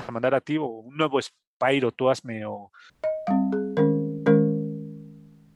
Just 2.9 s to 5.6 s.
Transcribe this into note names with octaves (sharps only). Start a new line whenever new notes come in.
D#5
G3 C4 F5
G#4
D#3 G#3 C#4 A#4
D#3 G#3 C#4 A#4